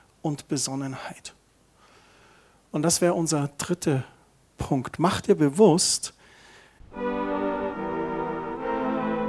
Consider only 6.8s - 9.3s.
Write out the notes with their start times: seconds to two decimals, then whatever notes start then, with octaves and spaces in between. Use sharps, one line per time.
6.94 G3 B3 D4 B4
7.35 A#4
7.76 E3 G3 B3
8.57 E3 A3 C4 A#4
8.98 B4